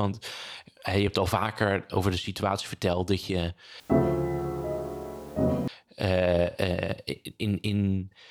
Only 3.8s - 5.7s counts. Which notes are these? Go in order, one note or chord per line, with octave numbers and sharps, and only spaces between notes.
D2 C#3 F3 A3 E5
D#5
F1 D#2 C#3 F#3 B3 D#5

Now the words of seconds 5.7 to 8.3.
eh, eh, in, in